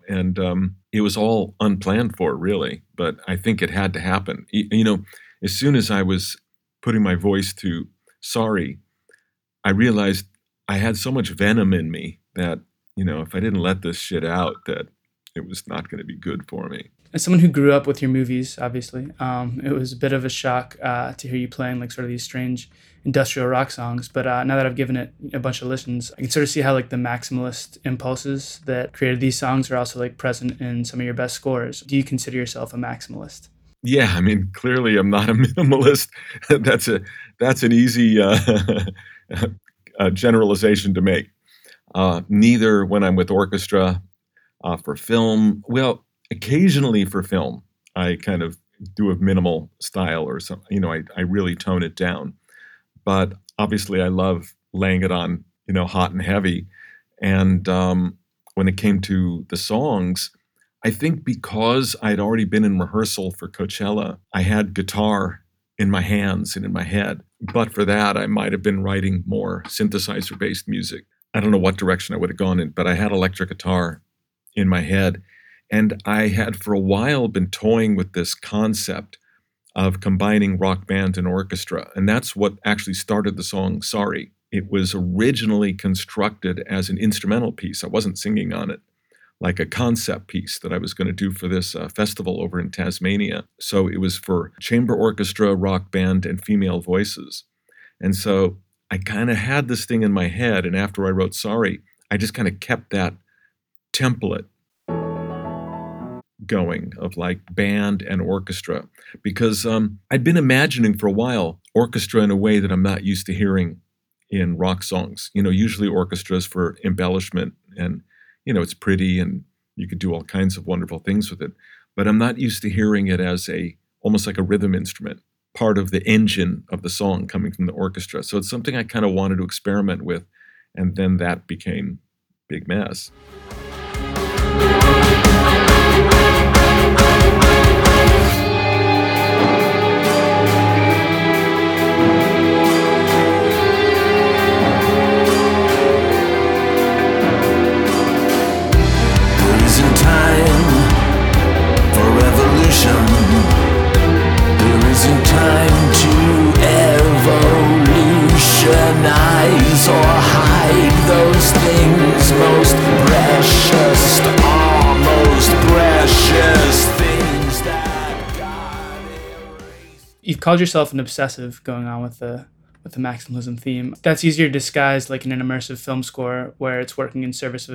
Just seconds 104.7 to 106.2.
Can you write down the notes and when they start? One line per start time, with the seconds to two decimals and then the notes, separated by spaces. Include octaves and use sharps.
104.88 E1 E2 E3 A4 C#5
105.02 A4 C#5
105.16 A4 C#5
105.30 C#5 F#5
105.44 E1 E2 E3 E5 A5
105.67 B5
105.72 E5 A5
106.00 B2 F#3